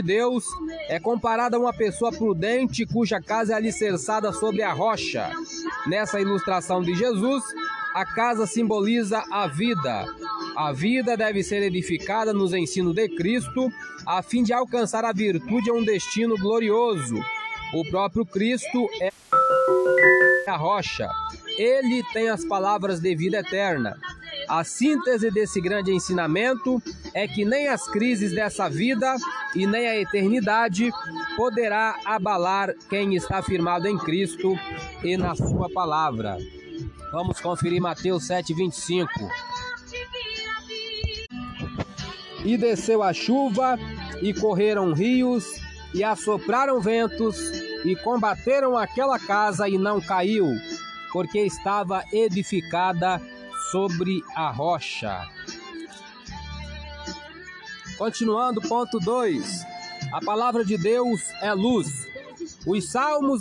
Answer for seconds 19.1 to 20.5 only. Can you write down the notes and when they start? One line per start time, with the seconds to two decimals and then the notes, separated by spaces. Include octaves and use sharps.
19.33 C5 E6
19.50 C5
19.68 F#4
19.86 C5
19.98 B6
20.03 F#4 A6
20.20 C5 A6